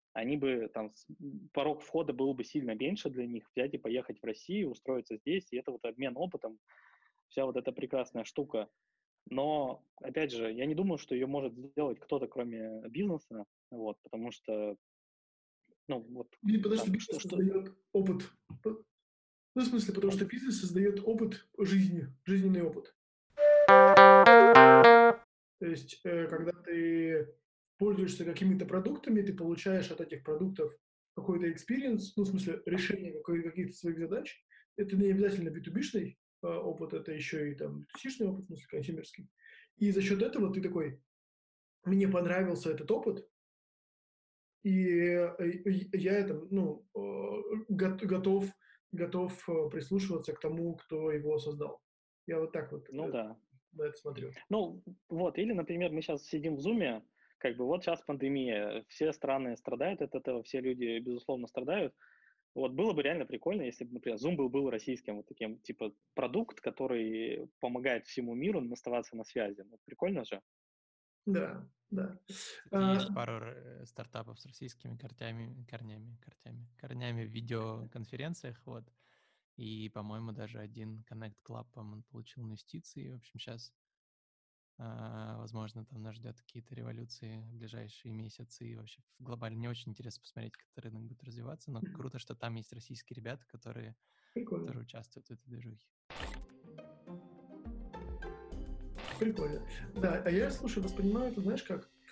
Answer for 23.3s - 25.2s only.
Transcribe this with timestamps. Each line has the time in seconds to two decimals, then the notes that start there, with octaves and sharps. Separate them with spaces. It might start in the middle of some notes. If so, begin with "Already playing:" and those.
23.39 D5
23.68 G3 C5
23.88 D5
23.97 G3 C5
24.26 A#3 C5
24.33 A#4
24.40 G4
24.47 A#4
24.55 C3 C4
24.84 A#3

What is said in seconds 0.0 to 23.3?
они бы там порог входа был бы сильно меньше для них, взять и поехать в Россию, устроиться здесь, и это вот обмен опытом, вся вот эта прекрасная штука. Но, опять же, я не думаю, что ее может сделать кто-то, кроме бизнеса, вот, потому что, ну, вот... И потому там, что бизнес что, создает опыт. Ну, в смысле, потому что бизнес создает опыт жизни, жизненный опыт.